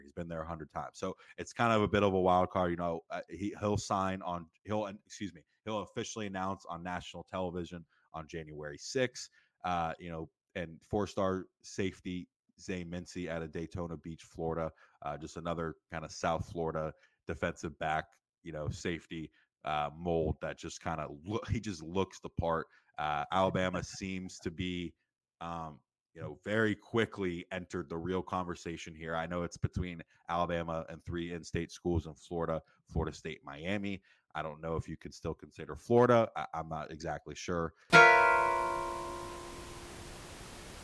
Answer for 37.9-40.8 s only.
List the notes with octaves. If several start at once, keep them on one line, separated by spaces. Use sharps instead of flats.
F4 A#4 B4 C#5 E5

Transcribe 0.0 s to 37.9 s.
He's been there a hundred times. So it's kind of a bit of a wild card. You know, uh, he he'll sign on. He'll excuse me. He'll officially announce on national television on January 6th. Uh, you know, and four star safety Zay Mincy out of Daytona Beach, Florida. Uh, just another kind of South Florida defensive back. You know, safety uh, mold that just kind of look. He just looks the part. Uh, Alabama seems to be um, you know, very quickly entered the real conversation here. I know it's between Alabama and three in state schools in Florida, Florida State, Miami. I don't know if you can still consider Florida. I, am not exactly sure.